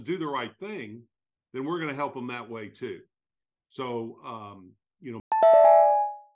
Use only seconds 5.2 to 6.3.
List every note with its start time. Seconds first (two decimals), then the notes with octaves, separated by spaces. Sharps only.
5.32 A5
5.43 E5
5.53 D5
5.64 G#5